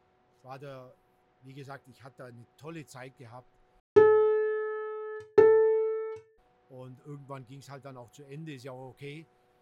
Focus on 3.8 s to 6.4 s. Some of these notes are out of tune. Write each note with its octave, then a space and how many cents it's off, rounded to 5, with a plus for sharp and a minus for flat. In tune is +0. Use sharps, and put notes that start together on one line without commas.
A4 -40
A4 +0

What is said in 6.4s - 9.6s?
Und irgendwann ging es halt dann auch zu Ende, ist ja auch okay.